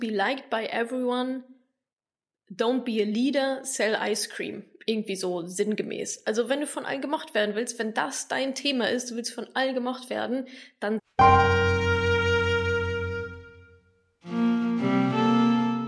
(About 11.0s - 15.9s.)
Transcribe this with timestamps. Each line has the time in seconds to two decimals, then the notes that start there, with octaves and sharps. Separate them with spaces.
11.19 F1 F#2 C3 A#4 G5 C6
14.24 F3 A#3
14.78 C3 G3 C4
15.14 A#3 A4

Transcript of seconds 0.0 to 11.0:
be liked by everyone, don't be a leader, sell ice cream. Irgendwie so sinngemäß. Also wenn du von allen gemocht werden willst, wenn das dein Thema ist, du willst von allen gemocht werden, dann